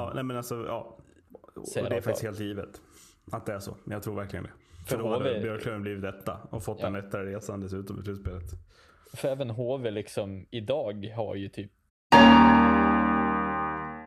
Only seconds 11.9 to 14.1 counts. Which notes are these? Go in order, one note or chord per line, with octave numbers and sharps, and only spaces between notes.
D#2 G3 A#3 C#4 C#5 A#5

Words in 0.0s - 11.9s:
ja, nej men alltså, ja. Och Säga det är faktiskt helt givet. Att det är så. Men jag tror verkligen det. För, För då hade HV Björklöven blivit detta. Och fått Ja. en lättare resan dessutom i slutspelet. För även HV liksom idag har ju typ